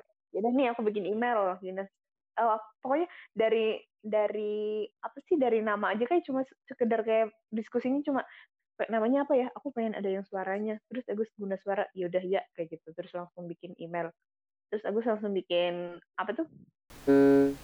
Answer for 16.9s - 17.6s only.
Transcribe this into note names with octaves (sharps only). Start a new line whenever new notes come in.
C#3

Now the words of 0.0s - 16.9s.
itu yaudah nih aku bikin email gitu aku- pokoknya dari dari apa sih dari nama aja kayak cuma sekedar kayak diskusinya cuma namanya apa ya? Aku pengen ada yang suaranya. Terus Agus guna suara yaudah ya kayak gitu. Terus langsung bikin email. Terus Agus langsung bikin apa tuh?